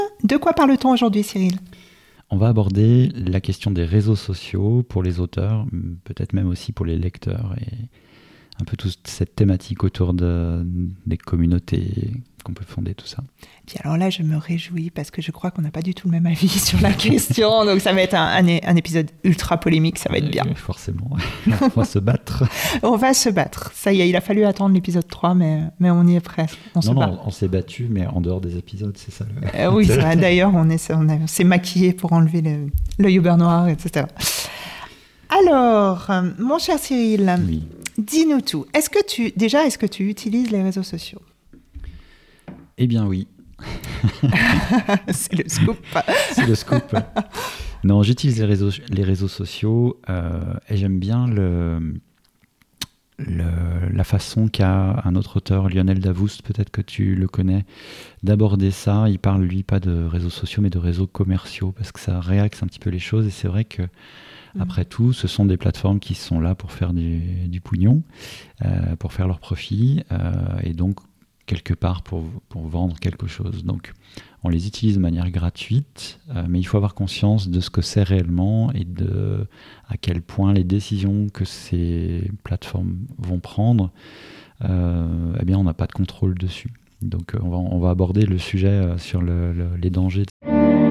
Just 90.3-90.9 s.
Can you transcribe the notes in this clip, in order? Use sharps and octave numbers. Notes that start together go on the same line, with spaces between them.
D#2 D#3 G3 A#3 D4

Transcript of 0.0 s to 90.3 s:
De quoi parle-t-on aujourd'hui, Cyril? On va aborder la question des réseaux sociaux pour les auteurs, peut-être même aussi pour les lecteurs, et un peu toute cette thématique autour de, des communautés qu'on peut fonder, tout ça. Puis alors là, je me réjouis parce que je crois qu'on n'a pas du tout le même avis sur la question. Donc ça va être un, un- un épisode ultra polémique, ça va être bien. Euh, forcément, on va se battre. On va se battre. Ça y est, il a fallu attendre l'épisode 3, mais, mais on y est presque. On se non, bat. non, on s'est battu, mais en dehors des épisodes, c'est ça. le- Euh, oui. D'ailleurs, on est- on on s'est maquillé pour enlever le, l'œil au beurre noir, etc. Alors, euh, mon cher Cyril, Oui. dis-nous tout. Est-ce que tu, déjà, est-ce que tu utilises les réseaux sociaux? Eh bien oui, C'est le scoop. c'est le scoop. non, j'utilise les réseaux, les réseaux sociaux euh, et j'aime bien le, le- la façon qu'a un autre auteur, Lionel Davoust, peut-être que tu le connais, d'aborder ça. Il parle, lui, pas de réseaux sociaux, mais de réseaux commerciaux, parce que ça réaxe un petit peu les choses. Et c'est vrai que, après tout, ce sont des plateformes qui sont là pour faire du, du pognon, euh, pour faire leur profit, euh, et donc, quelque part, pour, pour vendre quelque chose. Donc, on les utilise de manière gratuite, euh, mais il faut avoir conscience de ce que c'est réellement et de à quel point les décisions que ces plateformes vont prendre, euh, eh bien, on n'a pas de contrôle dessus. Donc, euh, on va, on va aborder le sujet sur le- le- les dangers de